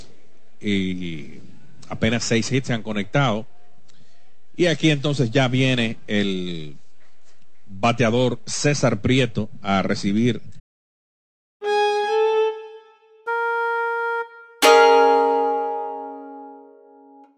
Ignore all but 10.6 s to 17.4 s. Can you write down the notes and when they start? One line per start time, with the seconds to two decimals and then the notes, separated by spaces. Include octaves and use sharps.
11.63 G#4 G#5
12.09 A4
13.27 A#4
14.62 C#4 G#4 A#4 D#5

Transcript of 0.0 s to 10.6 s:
Y apenas 6 hits se han conectado. Y aquí entonces ya viene el bateador César Prieto a recibir